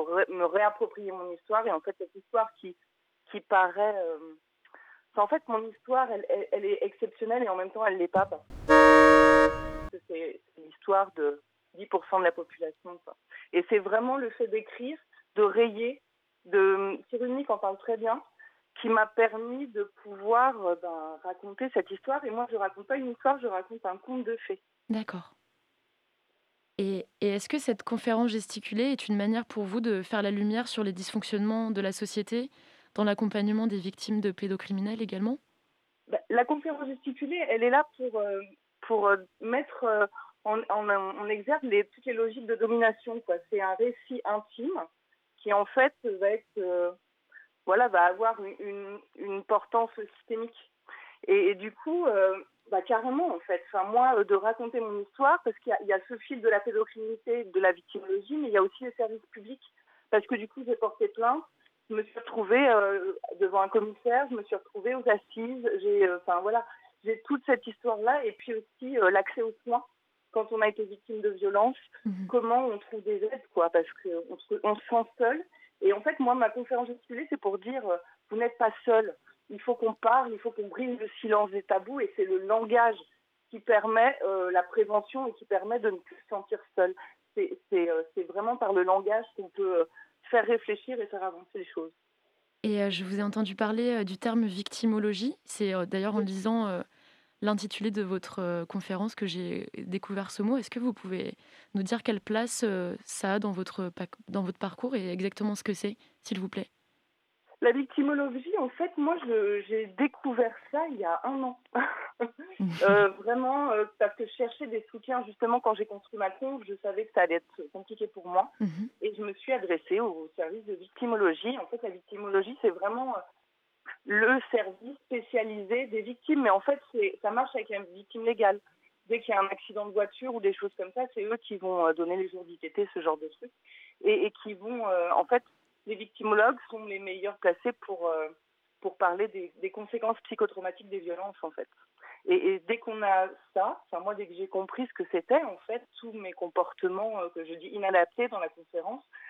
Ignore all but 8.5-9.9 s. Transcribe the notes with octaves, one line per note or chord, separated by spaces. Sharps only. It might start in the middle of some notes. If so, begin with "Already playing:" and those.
D#4 A#4 C#5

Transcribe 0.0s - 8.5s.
me réapproprier mon histoire et en fait cette histoire qui qui paraît, euh, en fait mon histoire, elle, est exceptionnelle et en même temps elle l'est pas parce